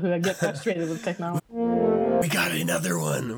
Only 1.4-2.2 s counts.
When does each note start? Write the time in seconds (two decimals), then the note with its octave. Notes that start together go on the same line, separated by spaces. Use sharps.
1.52 F2 A#3
1.72 C3 A3
1.94 F3 A#3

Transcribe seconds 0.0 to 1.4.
who get frustrated with technology.